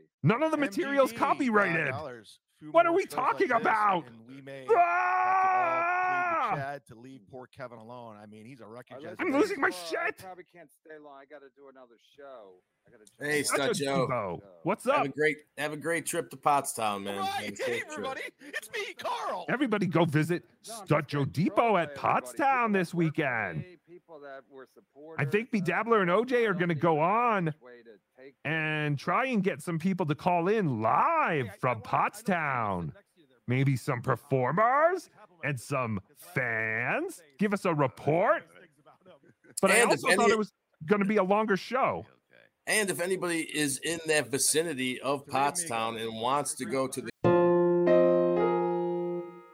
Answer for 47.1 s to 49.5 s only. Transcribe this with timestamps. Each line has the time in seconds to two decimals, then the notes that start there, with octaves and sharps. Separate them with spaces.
47.24 F3
47.86 C4 C5 D#5
48.36 G#4 A#4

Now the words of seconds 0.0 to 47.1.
None of the materials copyrighted. $5. Few What are we talking like about? We may all ah! Ah! plead with Chad to leave poor Kevin alone. I mean, he's a wreckage. I as listen it I'm losing my Bro, I shit. probably can't stay long. I got to do another show. I got to. Hey, Such a Stud Joe. Debo. What's Have up? a great have a great trip to Pottstown, man. Have Right, safe hey trip. everybody, it's me, Carl. Everybody go visit Stutjo Depot at Pottstown this weekend. People that were supporters. I think Bedabbler and OJ are going to go on and try and get some people to call in live from Pottstown. Maybe some performers and some fans. Give us a report. But I And if also thought any- it was going to be a longer show. And if anybody is in that vicinity of Pottstown and wants to go to the